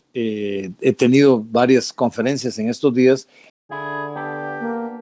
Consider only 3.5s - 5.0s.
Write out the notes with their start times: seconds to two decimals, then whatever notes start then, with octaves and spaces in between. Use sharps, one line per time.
3.71 D3 E4 G#4
4.16 B3 D4 G4 A4
4.60 A#3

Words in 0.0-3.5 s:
Eh, he tenido varias conferencias en estos días